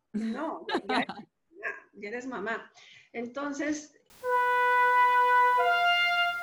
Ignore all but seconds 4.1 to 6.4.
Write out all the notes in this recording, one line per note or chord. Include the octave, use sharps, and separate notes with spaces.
B4
F5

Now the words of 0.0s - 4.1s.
No, ya, eres mamá. Entonces,